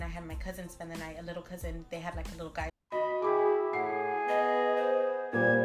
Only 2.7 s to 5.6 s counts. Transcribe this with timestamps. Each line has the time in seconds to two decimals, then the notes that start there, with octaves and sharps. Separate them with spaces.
2.92 F#4 D#5 B5
3.22 E4 G#4 G5 B5 D6
3.73 A2 G#4 F#5 C7
4.28 B3 D#5
4.77 C5
5.33 A#2 G3 C5 G#6